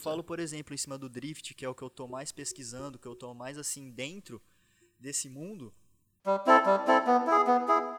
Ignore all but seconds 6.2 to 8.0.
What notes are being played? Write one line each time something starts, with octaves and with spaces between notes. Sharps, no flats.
G3
C4 E4 A4
G3
C4 E4 A4
B3
E4 G#4
B3
E4 G#4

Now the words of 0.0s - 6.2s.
falo, por exemplo, em cima do drift, que é o que eu tô mais pesquisando, que eu tô mais assim dentro desse mundo,